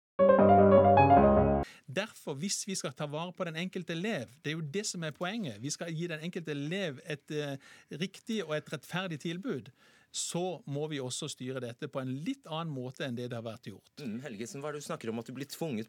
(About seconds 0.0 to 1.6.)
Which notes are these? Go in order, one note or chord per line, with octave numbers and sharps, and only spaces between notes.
G3 C#5
C5
G2 D#5
F5
G3 D#5
C#5
G2
F5
C#3 G#5
F5
C#2
D#5
C#2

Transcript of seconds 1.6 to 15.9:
Derfor, hvis vi skal ta vare på den enkelte elev, det er jo det som er poenget, vi skal gi den enkelte elev et uh, riktig og et rettferdig tilbud så må vi også styre dette på en litt annen måte enn det det har vært gjort. Mm, Helgesen, hva er det du snakker om at du blir tvunget?